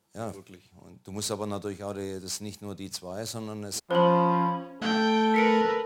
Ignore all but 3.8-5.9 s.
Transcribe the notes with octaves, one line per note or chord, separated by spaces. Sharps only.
F3 C#4 C5 B5 F#7
A3 A4 G5
A#4 B4 B6 C#7 D7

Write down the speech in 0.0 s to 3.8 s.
Ja, wirklich. Und du musst aber natürlich auch, die, das ist nicht nur die zwei, sondern es